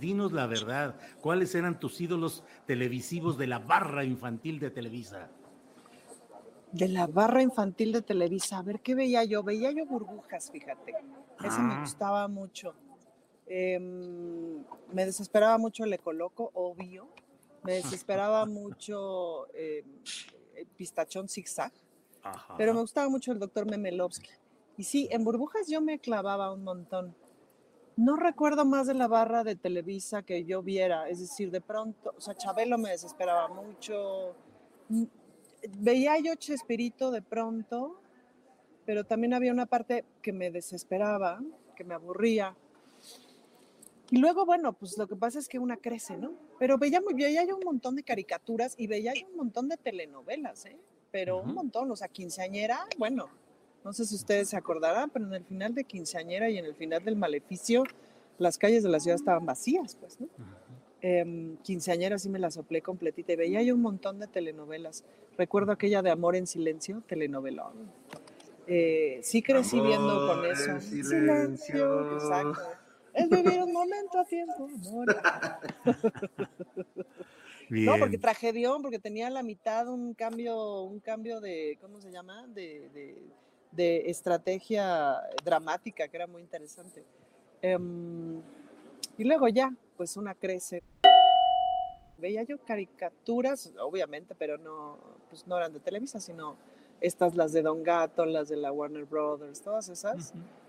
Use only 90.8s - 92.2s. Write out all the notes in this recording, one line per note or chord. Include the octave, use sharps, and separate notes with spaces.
F5 F#5 F#7